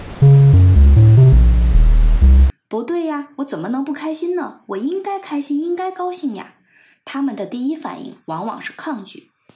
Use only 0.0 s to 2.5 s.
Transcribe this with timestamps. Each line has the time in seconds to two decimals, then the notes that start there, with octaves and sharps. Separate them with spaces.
0.22 C#3
0.53 F#2
0.76 C#2
0.96 A2
1.17 C3
1.32 A#1
1.74 D#1
2.21 C2